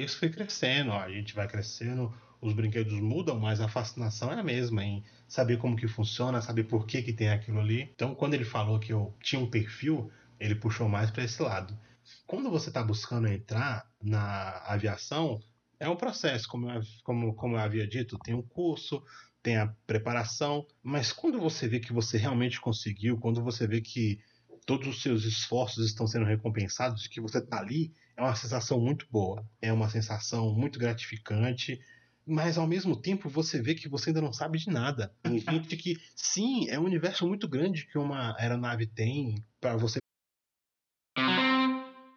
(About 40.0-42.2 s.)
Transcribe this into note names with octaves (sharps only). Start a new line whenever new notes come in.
C3
F#3
C4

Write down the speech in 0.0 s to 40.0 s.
e isso foi crescendo. A gente vai crescendo, os brinquedos mudam, mas a fascinação é a mesma em saber como que funciona, saber por que que tem aquilo ali. Então, quando ele falou que eu tinha um perfil, ele puxou mais para esse lado. Quando você está buscando entrar na aviação, é um processo, como eu, como, como eu havia dito, tem um curso, tem a preparação, mas quando você vê que você realmente conseguiu, quando você vê que todos os seus esforços estão sendo recompensados, que você está ali, é uma sensação muito boa, é uma sensação muito gratificante, mas ao mesmo tempo você vê que você ainda não sabe de nada. Tem gente que, sim, é um universo muito grande que uma aeronave tem para você